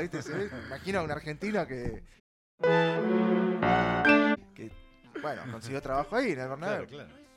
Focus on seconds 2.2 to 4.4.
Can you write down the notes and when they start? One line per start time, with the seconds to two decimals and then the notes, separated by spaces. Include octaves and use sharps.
2.63 E3 G#4 B4 A5
3.00 F3 F#3 A3
3.62 A#1 F#3 F#5
4.05 A3 D4 G6 D7 E7